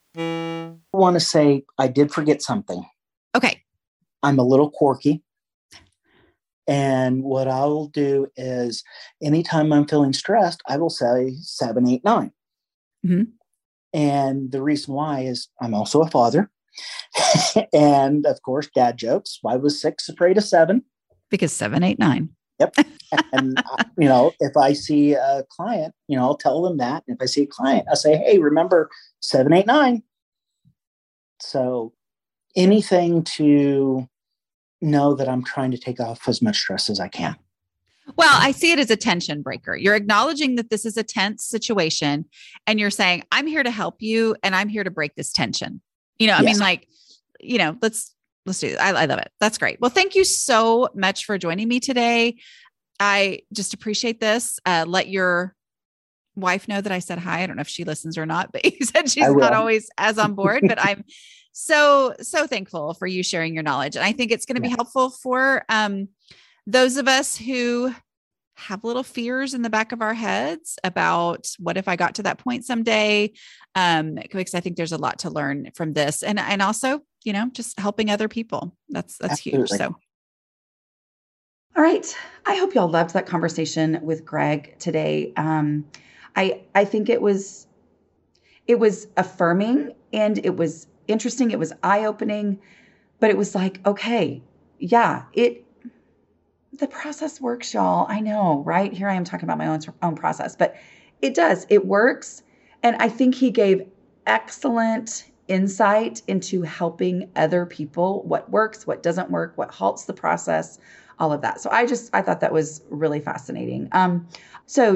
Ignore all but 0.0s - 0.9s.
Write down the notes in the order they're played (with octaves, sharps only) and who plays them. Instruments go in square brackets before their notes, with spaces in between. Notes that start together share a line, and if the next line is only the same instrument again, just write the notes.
[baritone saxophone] E3